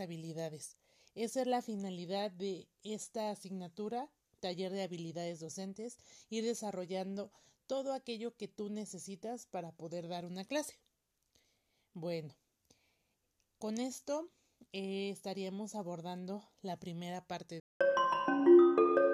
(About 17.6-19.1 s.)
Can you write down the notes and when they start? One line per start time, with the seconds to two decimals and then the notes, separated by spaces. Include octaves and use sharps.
17.81 C#5
17.97 C6
18.12 B5
18.28 C#4
18.46 F4
18.59 D#6
18.78 A4
18.97 C#5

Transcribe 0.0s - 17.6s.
habilidades. Esa es la finalidad de esta asignatura, taller de habilidades docentes, ir desarrollando todo aquello que tú necesitas para poder dar una clase. Bueno, con esto eh, estaríamos abordando la primera parte